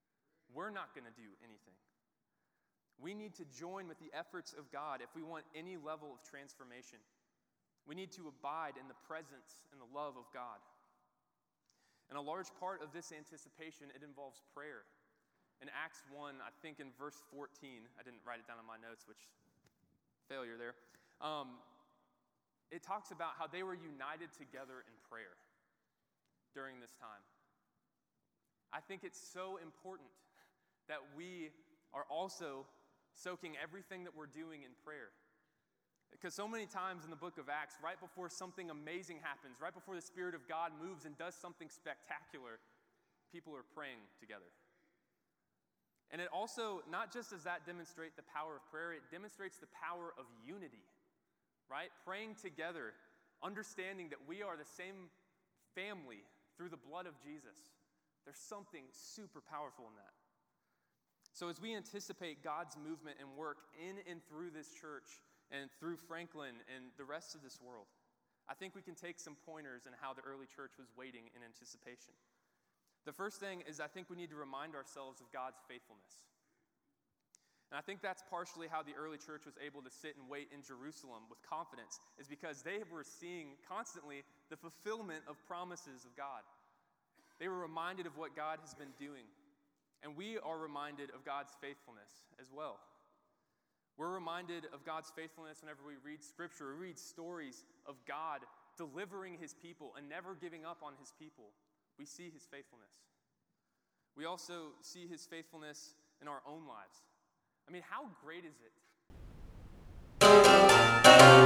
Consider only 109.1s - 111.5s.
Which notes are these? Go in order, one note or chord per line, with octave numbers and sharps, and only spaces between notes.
G3 G#3 B3 E4
F3 G3 C4
A#2 A#4 A5
C4 D4 D#4 F#4
C3 C#4 F4 G4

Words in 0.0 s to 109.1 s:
We're not going to do anything. We need to join with the efforts of God if we want any level of transformation. We need to abide in the presence and the love of God. And a large part of this anticipation, it involves prayer. In Acts 1, I think in verse 14, I didn't write it down in my notes, which failure there. Um, it talks about how they were united together in prayer during this time. I think it's so important that we are also soaking everything that we're doing in prayer. Because so many times in the book of Acts, right before something amazing happens, right before the Spirit of God moves and does something spectacular, people are praying together. And it also, not just does that demonstrate the power of prayer, it demonstrates the power of unity, right? Praying together, understanding that we are the same family through the blood of Jesus. There's something super powerful in that. So, as we anticipate God's movement and work in and through this church and through Franklin and the rest of this world, I think we can take some pointers in how the early church was waiting in anticipation. The first thing is, I think we need to remind ourselves of God's faithfulness. And I think that's partially how the early church was able to sit and wait in Jerusalem with confidence, is because they were seeing constantly the fulfillment of promises of God. They were reminded of what God has been doing. And we are reminded of God's faithfulness as well. We're reminded of God's faithfulness whenever we read scripture, we read stories of God delivering his people and never giving up on his people. We see his faithfulness. We also see his faithfulness in our own lives. I mean, how great is it